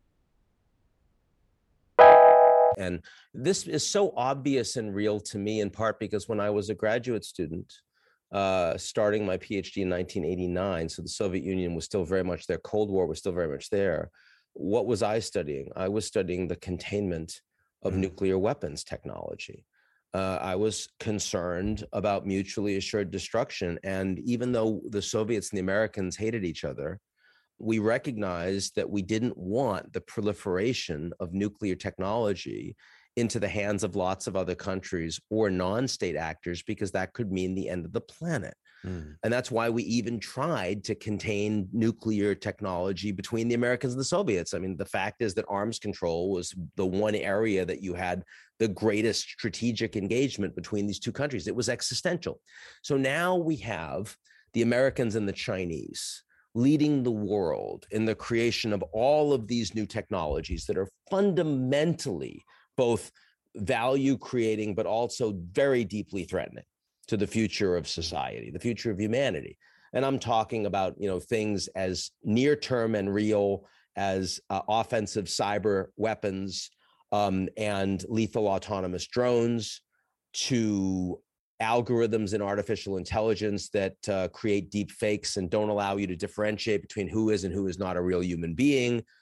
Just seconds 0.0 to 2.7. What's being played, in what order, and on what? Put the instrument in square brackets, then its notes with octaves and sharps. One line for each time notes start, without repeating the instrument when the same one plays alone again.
[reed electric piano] B4 D#5 E5 G5 G#5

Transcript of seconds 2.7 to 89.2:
And this is so obvious and real to me, in part because when I was a graduate student, uh, starting my PhD in 1989, so the Soviet Union was still very much there, Cold War was still very much there. What was I studying? I was studying the containment of mm. nuclear weapons technology. Uh, I was concerned about mutually assured destruction. And even though the Soviets and the Americans hated each other, we recognized that we didn't want the proliferation of nuclear technology into the hands of lots of other countries or non state actors because that could mean the end of the planet. Mm. And that's why we even tried to contain nuclear technology between the Americans and the Soviets. I mean, the fact is that arms control was the one area that you had the greatest strategic engagement between these two countries. It was existential. So now we have the Americans and the Chinese leading the world in the creation of all of these new technologies that are fundamentally both value creating, but also very deeply threatening to the future of society, the future of humanity. And I'm talking about, you know, things as near term and real as uh, offensive cyber weapons um, and lethal autonomous drones to algorithms and artificial intelligence that uh, create deep fakes and don't allow you to differentiate between who is and who is not a real human being,